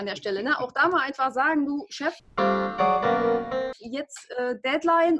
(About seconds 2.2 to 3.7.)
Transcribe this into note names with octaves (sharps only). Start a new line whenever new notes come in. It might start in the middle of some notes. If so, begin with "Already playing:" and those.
G3 A3 C4 D4 F4 G4
F#3 G#4 C#5 D5 F#5
F#2 B2 A#3 B4 A5
C4